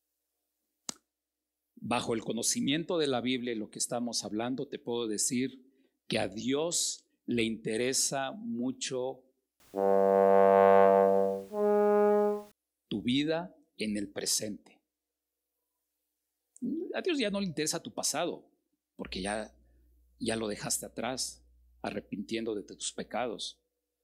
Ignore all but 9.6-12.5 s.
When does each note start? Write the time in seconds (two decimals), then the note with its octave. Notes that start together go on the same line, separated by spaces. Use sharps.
9.76 G2
11.52 G#3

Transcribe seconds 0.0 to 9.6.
Bajo el conocimiento de la Biblia y lo que estamos hablando, te puedo decir que a Dios le interesa mucho